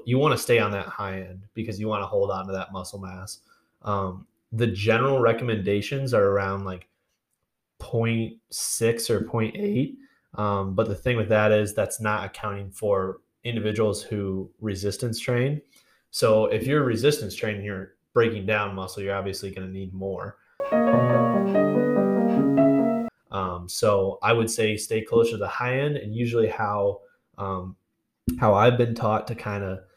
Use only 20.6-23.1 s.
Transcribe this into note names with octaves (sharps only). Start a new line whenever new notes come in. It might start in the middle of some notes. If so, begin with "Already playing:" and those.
Already playing: C#5
A#3 D#5
C#5
B2 D5
D5
A#3 C#5
G3
D3 D#5
B3
G3
A#3
C#3
C#3 E5
A#3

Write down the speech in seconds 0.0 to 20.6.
You want to stay on that high end because you want to hold on to that muscle mass. Um, the general recommendations are around like 0.6 or 0.8. Um, but the thing with that is that's not accounting for individuals who resistance train. So if you're resistance training, you're breaking down muscle, you're obviously going to need more.